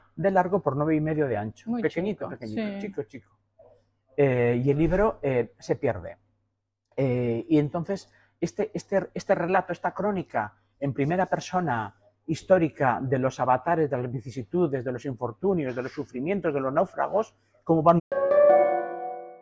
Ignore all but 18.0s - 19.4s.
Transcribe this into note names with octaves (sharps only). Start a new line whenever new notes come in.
C#5
D5
F4 B4 F#5